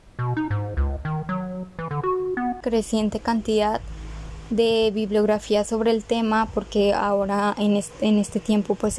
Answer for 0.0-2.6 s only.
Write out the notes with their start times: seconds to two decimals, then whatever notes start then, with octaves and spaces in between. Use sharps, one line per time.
0.19 B2
0.37 D#4
0.50 G#2
0.77 C#2
1.05 D#3
1.29 F#3
1.79 E3
1.91 D3
2.03 F#4
2.37 B3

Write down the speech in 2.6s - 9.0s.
creciente cantidad de bibliografía sobre el tema porque ahora en este, en este tiempo pues